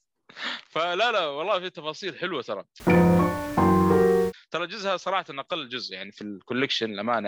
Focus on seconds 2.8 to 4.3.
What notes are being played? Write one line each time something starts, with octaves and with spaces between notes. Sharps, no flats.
F2 G#2 B4 A6 D7
D4 C#6
F#2 E3 G5 C6
F#3 G4 A#4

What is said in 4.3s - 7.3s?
ترى جزءها صراحة أقل جزء يعني في ال collection الامانه